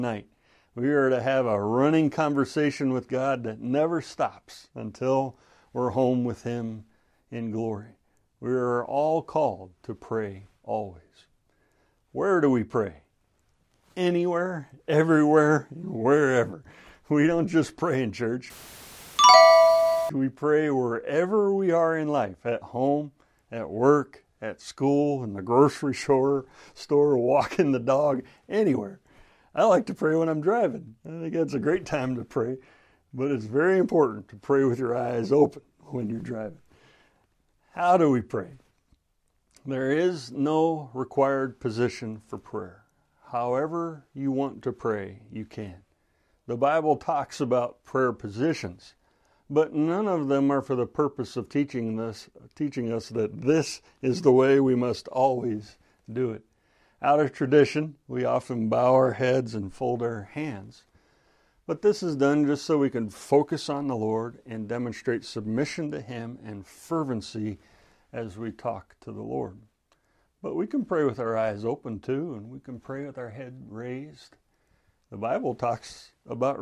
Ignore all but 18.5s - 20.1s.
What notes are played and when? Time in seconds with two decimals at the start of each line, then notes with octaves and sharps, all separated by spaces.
19.19 D6
19.24 B5
19.29 F#5
19.34 E5